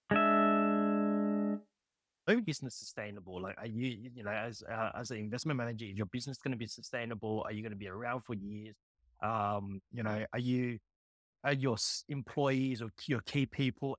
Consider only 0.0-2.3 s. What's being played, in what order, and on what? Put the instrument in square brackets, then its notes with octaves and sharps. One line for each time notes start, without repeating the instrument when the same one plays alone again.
[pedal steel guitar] G#3 D4 E5